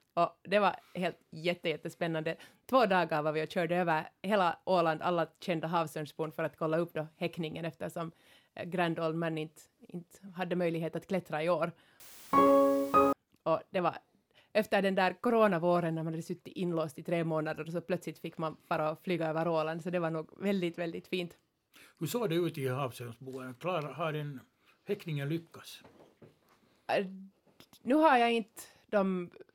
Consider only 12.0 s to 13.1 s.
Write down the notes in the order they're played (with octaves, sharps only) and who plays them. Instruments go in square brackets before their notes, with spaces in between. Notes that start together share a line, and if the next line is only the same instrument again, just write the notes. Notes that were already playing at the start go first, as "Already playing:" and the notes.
[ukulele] C#4 G#4 C#5 [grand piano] C#6
[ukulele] C#4 G#4 C#5 [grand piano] D#6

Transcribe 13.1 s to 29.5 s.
Och det var efter den där coronavåren när man hade suttit inlåst i tre månader så plötsligt fick man bara flyga över Åland, så det var nog väldigt, väldigt fint. Hur såg det ut i havsörnsboen? Har den häckningen lyckats? Nu har jag inte de